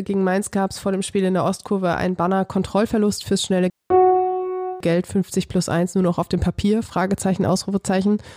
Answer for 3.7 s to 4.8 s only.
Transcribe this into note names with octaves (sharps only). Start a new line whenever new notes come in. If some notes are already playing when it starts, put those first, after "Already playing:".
F#4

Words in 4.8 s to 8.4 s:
Geld 50 plus 1 nur noch auf dem Papier, Fragezeichen, Ausrufezeichen.